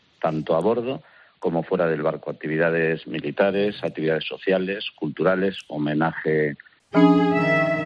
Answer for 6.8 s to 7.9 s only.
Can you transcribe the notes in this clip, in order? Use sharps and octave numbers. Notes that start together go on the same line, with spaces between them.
F3 C#4 D4 G#4
D#3 E5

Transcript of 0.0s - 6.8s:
tanto a bordo como fuera del barco, actividades militares, actividades sociales, culturales, homenaje